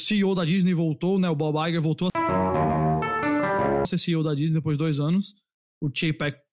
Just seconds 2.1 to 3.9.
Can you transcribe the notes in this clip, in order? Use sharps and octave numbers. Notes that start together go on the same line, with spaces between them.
E4
F#2
D#2
D#2
A4
D4
G3
C#2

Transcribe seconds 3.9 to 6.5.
ser CEO da Disney depois de dois anos. O Chapek